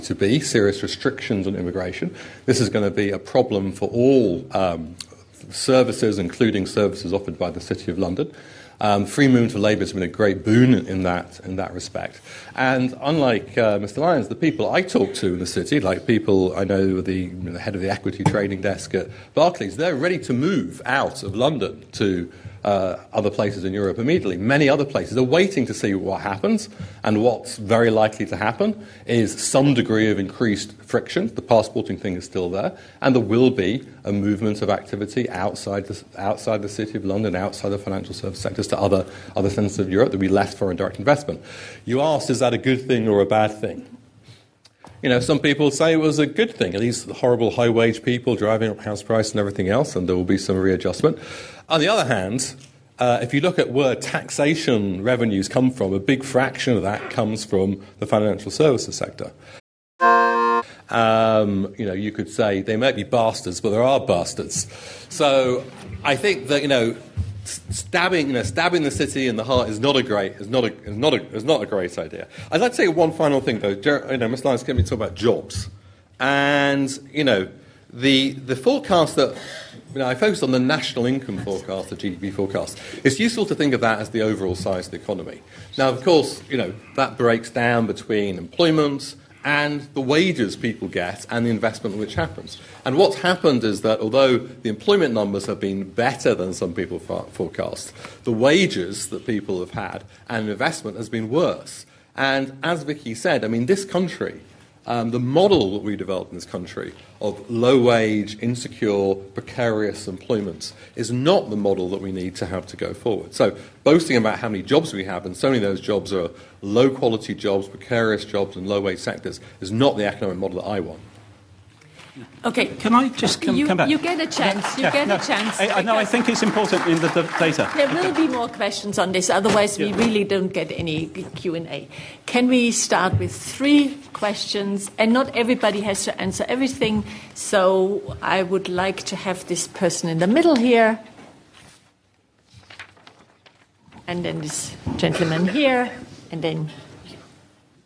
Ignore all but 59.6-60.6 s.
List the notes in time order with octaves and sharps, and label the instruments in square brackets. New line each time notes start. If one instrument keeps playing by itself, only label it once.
[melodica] A#3 F4 C5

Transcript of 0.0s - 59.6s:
to be, serious restrictions on immigration, this is going to be a problem for all um, services, including services offered by the City of London. Um, free movement of labour has been a great boon in that, in that respect. And unlike uh, Mr. Lyons, the people I talk to in the city, like people I know, the, you know, the head of the equity trading desk at Barclays, they're ready to move out of London to uh, other places in Europe immediately. Many other places are waiting to see what happens, and what's very likely to happen is some degree of increased friction. The passporting thing is still there, and there will be a movement of activity outside the, outside the City of London, outside the financial service sectors to other, other centres of Europe. There will be less foreign direct investment. You asked, is that a good thing or a bad thing? You know, some people say it was a good thing. These horrible high wage people driving up house price and everything else, and there will be some readjustment. On the other hand, uh, if you look at where taxation revenues come from, a big fraction of that comes from the financial services sector.